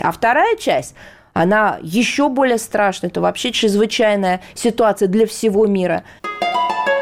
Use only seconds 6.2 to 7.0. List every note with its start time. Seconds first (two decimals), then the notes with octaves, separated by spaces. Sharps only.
6.24 G#4
6.42 F5
6.54 B5
6.69 A5
6.86 C#5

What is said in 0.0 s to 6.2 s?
А вторая часть, она еще более страшная. Это вообще чрезвычайная ситуация для всего мира.